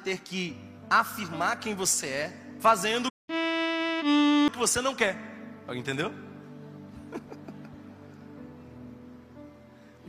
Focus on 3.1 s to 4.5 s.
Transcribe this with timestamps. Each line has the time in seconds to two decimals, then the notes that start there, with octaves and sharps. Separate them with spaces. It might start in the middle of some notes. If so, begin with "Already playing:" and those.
3.31 E4
4.04 D4